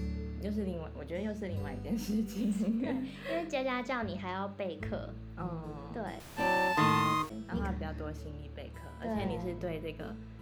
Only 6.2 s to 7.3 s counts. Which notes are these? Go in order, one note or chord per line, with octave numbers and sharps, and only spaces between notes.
F#3 C4 E4 D5 A5
D#2 A2 D#3 A4 C6 D#6